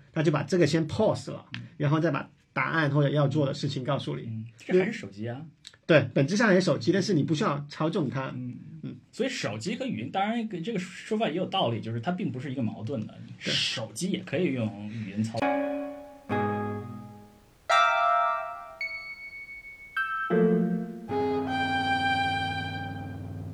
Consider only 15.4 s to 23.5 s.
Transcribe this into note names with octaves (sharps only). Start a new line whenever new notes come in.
C#4 D5 F#5 G#5
G#2 B2 G#4
E5 F5 G5 A#5 D6 E6
C#7
E6 G6
F3 F#3 A3 A#3 F4
D#1 G2 C4 G#4
G5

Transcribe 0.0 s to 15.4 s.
他就把这个先 pause 了，然后再把答案或者要做的事情告诉你。嗯，这还是手机啊。对，本质上还是手机，但是你不需要操纵它。嗯嗯所以手机和语音，当然这个说法也有道理，就是它并不是一个矛盾的，手机也可以用语音操作。